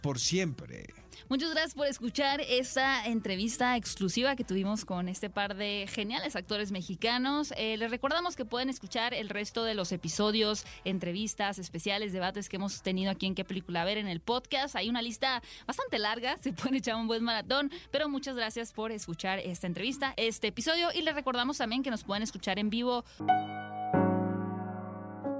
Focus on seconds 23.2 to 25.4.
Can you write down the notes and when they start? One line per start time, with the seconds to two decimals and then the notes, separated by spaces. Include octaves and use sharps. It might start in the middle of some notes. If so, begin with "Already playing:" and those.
Already playing: G#2 D#3
23.28 F#5
23.93 G#2 F#3 C#4
25.24 C#4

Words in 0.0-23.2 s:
por siempre. Muchas gracias por escuchar esta entrevista exclusiva que tuvimos con este par de geniales actores mexicanos. Eh, les recordamos que pueden escuchar el resto de los episodios, entrevistas, especiales, debates que hemos tenido aquí en qué película ver en el podcast. Hay una lista bastante larga, se pueden echar un buen maratón, pero muchas gracias por escuchar esta entrevista, este episodio y les recordamos también que nos pueden escuchar en vivo